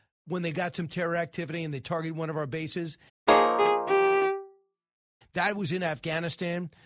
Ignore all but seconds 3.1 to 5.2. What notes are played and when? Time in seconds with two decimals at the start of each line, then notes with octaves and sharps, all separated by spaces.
3.28 F3 A#3 D#4 G#4 A#4 C#5
3.59 G#4
3.88 G4